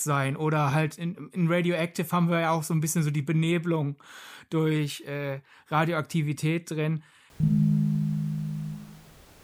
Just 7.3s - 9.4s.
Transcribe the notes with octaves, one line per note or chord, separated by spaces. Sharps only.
D#3 G#3